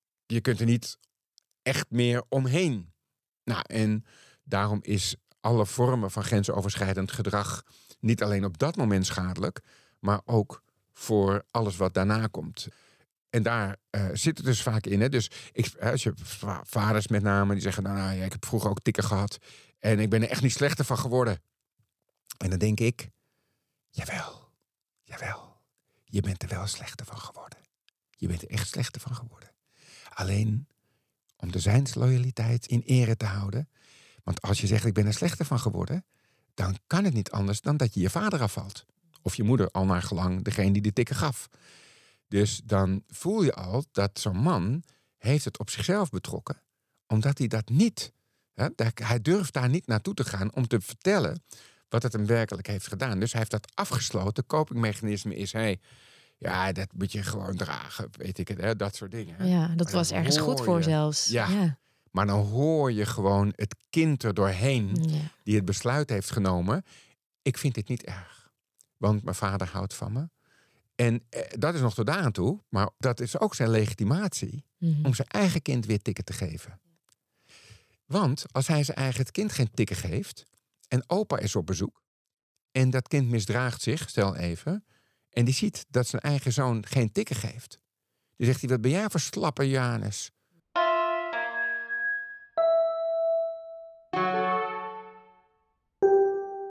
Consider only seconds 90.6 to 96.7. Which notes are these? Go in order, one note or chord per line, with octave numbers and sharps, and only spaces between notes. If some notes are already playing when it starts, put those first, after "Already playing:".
F4 E5
A#3 G#6
E5
F#3 F#4
A4
G4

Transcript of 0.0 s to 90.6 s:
je kunt er niet echt meer omheen. Nou, en daarom is alle vormen van grensoverschrijdend gedrag niet alleen op dat moment schadelijk, maar ook voor alles wat daarna komt. En daar eh, zit het dus vaak in. Hè? Dus ik, als je va- vaders met name, die zeggen, nou, nou ja, ik heb vroeger ook tikken gehad. En ik ben er echt niet slechter van geworden. En dan denk ik, jawel, jawel. Je bent er wel slechter van geworden. Je bent er echt slechter van geworden. Alleen om de zijnsloyaliteit in ere te houden. Want als je zegt, ik ben er slechter van geworden, dan kan het niet anders dan dat je je vader afvalt. Of je moeder, al naar gelang degene die de tikken gaf. Dus dan voel je al dat zo'n man heeft het op zichzelf betrokken. Omdat hij dat niet, hè, hij durft daar niet naartoe te gaan om te vertellen wat het hem werkelijk heeft gedaan. Dus hij heeft dat afgesloten. Copingmechanisme is hij, ja, dat moet je gewoon dragen, weet ik het, hè, dat soort dingen. hè. Ja, dat was ergens goed voor je- zelfs. Ja. ja. Maar dan hoor je gewoon het kind er doorheen Ja. die het besluit heeft genomen. Ik vind dit niet erg. Want mijn vader houdt van me. En eh, dat is nog tot daar aan toe. Maar dat is ook zijn legitimatie Mhm. om zijn eigen kind weer tikken te geven. Want als hij zijn eigen kind geen tikken geeft. en opa is op bezoek. en dat kind misdraagt zich, stel even. en die ziet dat zijn eigen zoon geen tikken geeft. dan zegt hij: Wat ben jij voor slappe Janus?